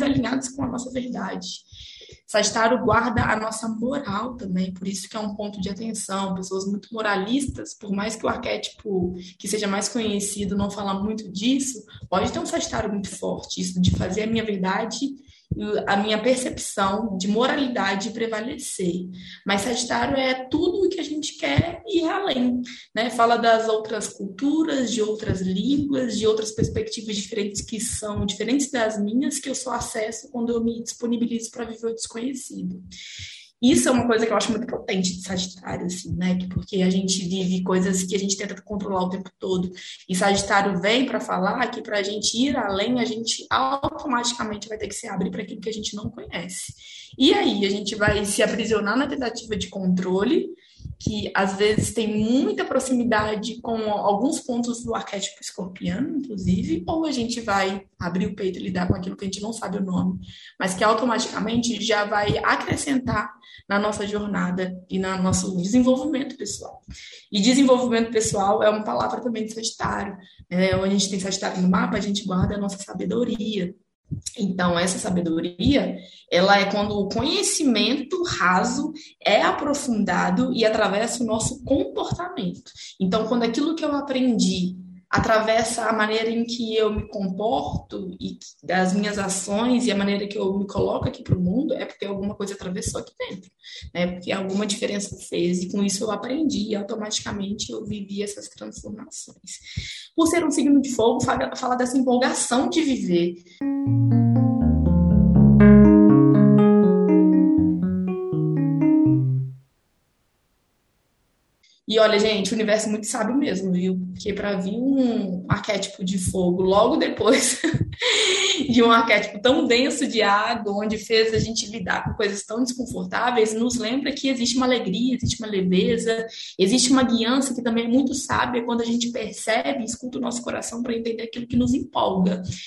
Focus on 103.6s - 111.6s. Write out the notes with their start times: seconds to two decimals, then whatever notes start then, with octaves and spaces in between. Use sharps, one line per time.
103.61 C#4
103.86 A#2
104.11 A#3
104.36 C4
104.61 D#2
104.86 F3
105.11 C#2
105.35 C#2
105.60 G#3
105.85 D#4
106.09 C#3
106.34 G#3
106.58 G#4
106.83 F#3
107.09 D#4
107.33 C#4
107.58 F2
107.83 F#3
108.08 F#4
108.33 D#3
108.57 C#4
108.81 D#4
109.06 C3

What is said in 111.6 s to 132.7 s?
e olha, gente, o universo é muito sábio mesmo, viu? Porque para vir um arquétipo de fogo logo depois de um arquétipo tão denso de água, onde fez a gente lidar com coisas tão desconfortáveis, nos lembra que existe uma alegria, existe uma leveza, existe uma guiança que também é muito sábia quando a gente percebe e escuta o nosso coração para entender aquilo que nos empolga.